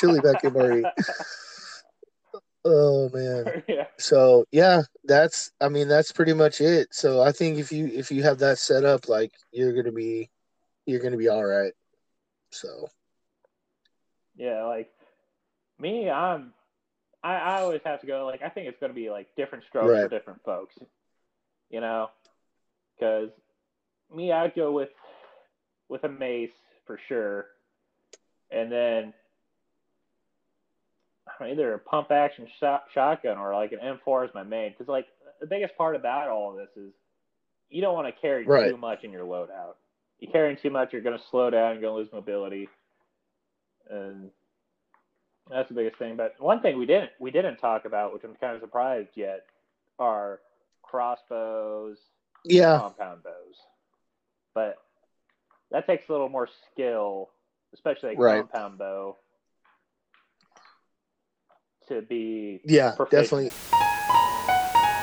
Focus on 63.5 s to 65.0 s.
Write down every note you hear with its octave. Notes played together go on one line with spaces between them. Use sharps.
A#5
G#5
B5
A#5
F#5
A#5
G#5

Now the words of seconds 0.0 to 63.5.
Chili Mac MRE. Oh man. yeah, So yeah, that's I mean that's pretty much it. So I think if you if you have that set up, like you're gonna be you're gonna be all right. So yeah. Like me, I'm. I, I always have to go. Like I think it's going to be like different strokes for different folks. You know, because me, I'd go with with a mace for sure, and then either a pump action shot, shotgun or like an M4 is my main. Because like the biggest part about all of this is you don't want to carry Right. too much in your loadout. You carrying too much, you're going to slow down. You're going to lose mobility, and That's the biggest thing. But one thing we didn't we didn't talk about, which I'm kind of surprised yet, are crossbows, Yeah, compound bows. But that takes a little more skill, especially a Right. compound bow, to be yeah, definitely.